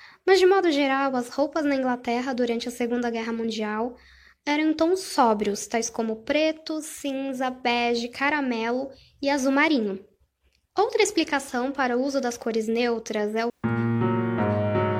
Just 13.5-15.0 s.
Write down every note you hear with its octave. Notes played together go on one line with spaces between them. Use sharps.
A#2
F#3
G#2
F#3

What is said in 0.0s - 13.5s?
mas de modo geral, as roupas na Inglaterra durante a Segunda Guerra Mundial eram tons sóbrios, tais como preto, cinza, bege, caramelo e azul marinho. Outra explicação para o uso das cores neutras é o